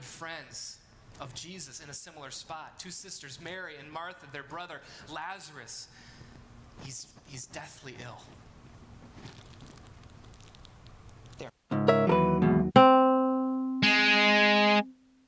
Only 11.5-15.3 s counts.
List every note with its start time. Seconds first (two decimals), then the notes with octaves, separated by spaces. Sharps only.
11.71 C#2 G#2
11.88 A#4 C#5 E5
12.07 D#2 E3 F#3 A#4 B4
12.42 E2 G#2 B2
12.76 C4
13.83 G#3